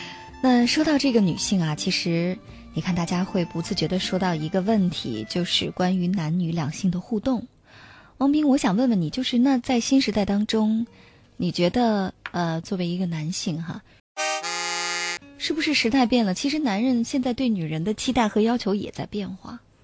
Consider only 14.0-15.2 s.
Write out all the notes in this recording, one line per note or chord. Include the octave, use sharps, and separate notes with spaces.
D#4 G4
F3 G#4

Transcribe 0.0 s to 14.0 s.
那说到这个女性啊，其实你看大家会不自觉的说到一个问题，就是关于男女两性的互动。汪斌，我想问问你，就是那在新时代当中，你觉得呃，作为一个男性哈，